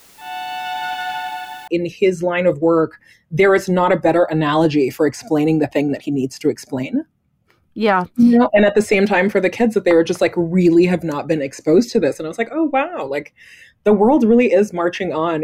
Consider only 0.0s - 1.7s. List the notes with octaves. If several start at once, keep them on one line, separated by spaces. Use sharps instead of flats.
F#5 A5